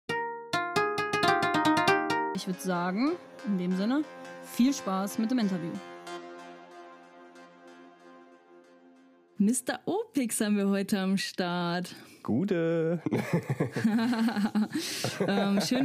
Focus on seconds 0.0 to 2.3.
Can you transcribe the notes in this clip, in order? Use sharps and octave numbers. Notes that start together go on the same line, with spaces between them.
A#4
F4
G#4
G#4
G#4
F4 G4
F4
D#4
D#4
F4
G4
A#4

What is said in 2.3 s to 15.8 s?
ich würde sagen, in dem Sinne, viel Spaß mit dem Interview. Mr. Opix haben wir heute am Start. Gute. ähm, schön,